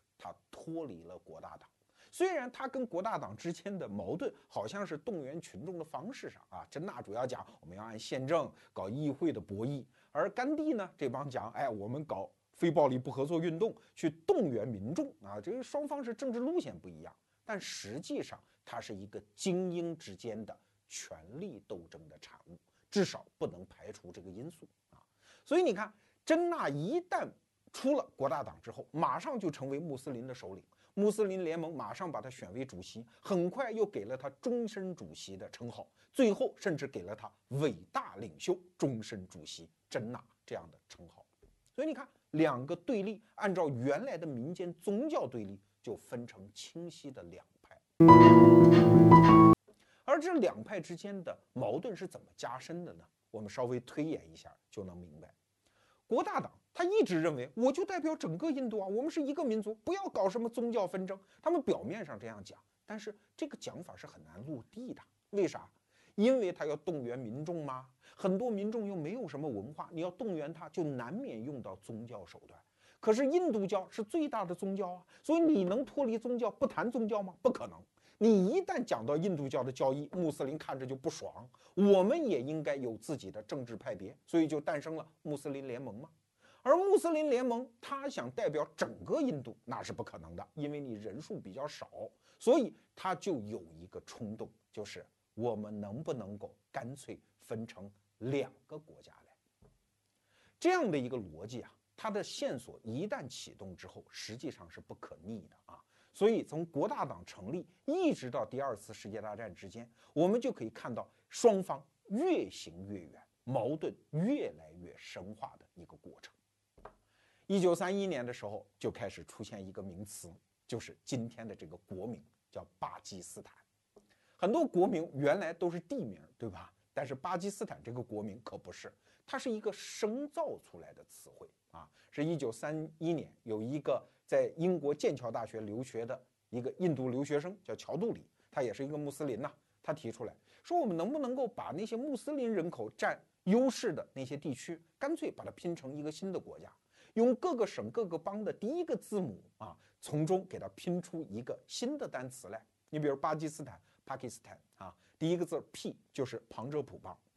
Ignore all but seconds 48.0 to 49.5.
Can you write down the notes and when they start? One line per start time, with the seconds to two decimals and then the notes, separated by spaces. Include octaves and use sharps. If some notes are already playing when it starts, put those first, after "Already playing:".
Already playing: E3
48.08 A#2 B5
48.26 A#2
48.43 A#2
48.60 E3
48.77 A2
48.94 E3
49.11 E3 B5
49.29 A2 C#6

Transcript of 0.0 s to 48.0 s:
他脱离了国大党。虽然他跟国大党之间的矛盾好像是动员群众的方式上啊，真纳主要讲我们要按宪政搞议会的博弈，而甘地呢这帮讲哎我们搞非暴力不合作运动去动员民众啊，这个双方是政治路线不一样，但实际上它是一个精英之间的权力斗争的产物，至少不能排除这个因素啊。所以你看，真纳一旦出了国大党之后，马上就成为穆斯林的首领。穆斯林联盟马上把他选为主席，很快又给了他终身主席的称号，最后甚至给了他伟大领袖终身主席真纳这样的称号。所以你看，两个对立，按照原来的民间宗教对立，就分成清晰的两。